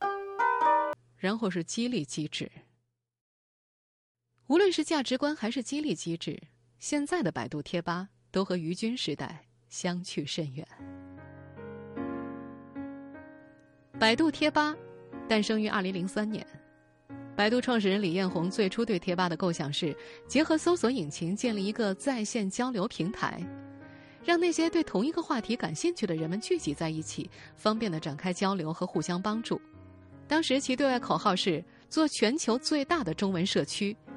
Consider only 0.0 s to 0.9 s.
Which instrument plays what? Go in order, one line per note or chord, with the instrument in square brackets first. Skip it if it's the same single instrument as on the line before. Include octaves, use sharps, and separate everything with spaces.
[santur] G4 G5
A#4 B4 A5
D#4 D5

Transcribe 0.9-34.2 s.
然后是激励机制。”无论是价值观还是激励机制，现在的百度贴吧都和于军时代相去甚远。百度贴吧诞生于二零零三年，百度创始人李彦宏最初对贴吧的构想是结合搜索引擎建立一个在线交流平台，让那些对同一个话题感兴趣的人们聚集在一起，方便的展开交流和互相帮助。当时其对外口号是做全球最大的中文社区，